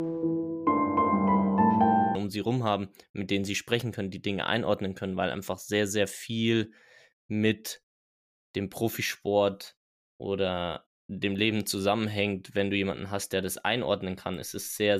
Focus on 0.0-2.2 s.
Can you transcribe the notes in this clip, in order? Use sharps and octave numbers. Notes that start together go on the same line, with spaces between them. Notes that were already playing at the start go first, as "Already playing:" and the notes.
Already playing: E3
E3
D4 C6
C6
G3
B5
A2 A5
G5